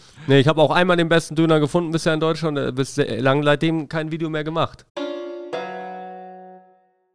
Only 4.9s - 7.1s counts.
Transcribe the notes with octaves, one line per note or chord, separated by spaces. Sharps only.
C#4 D4 F4
F#3 B4 E5 F5